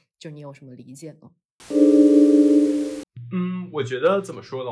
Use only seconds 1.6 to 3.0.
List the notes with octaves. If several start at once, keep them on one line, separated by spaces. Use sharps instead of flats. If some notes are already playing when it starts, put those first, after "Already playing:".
D4 D#4 G#4 A4 C5 D5